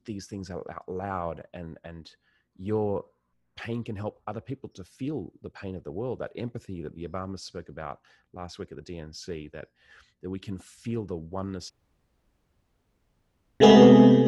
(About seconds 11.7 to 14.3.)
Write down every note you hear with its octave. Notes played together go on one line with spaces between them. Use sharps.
C3 G#3 A3 B3 G#4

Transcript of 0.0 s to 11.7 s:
these things out, out loud, and and your pain can help other people to feel the pain of the world. That empathy that the Obamas spoke about last week at the DNC. That that we can feel the oneness